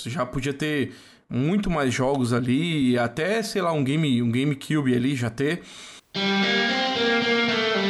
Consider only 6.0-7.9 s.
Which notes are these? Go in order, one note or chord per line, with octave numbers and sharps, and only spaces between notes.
G3
A#3
C4
A#3
A#3
A3
G3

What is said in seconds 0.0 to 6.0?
Já podia ter muito mais jogos ali, até, sei lá, um game, um GameCube ali já ter.